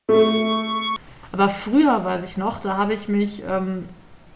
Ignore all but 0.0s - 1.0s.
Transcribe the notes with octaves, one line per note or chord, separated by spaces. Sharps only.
A3 C#6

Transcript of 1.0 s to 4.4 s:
Aber früher weiß ich noch, da habe ich mich ähm,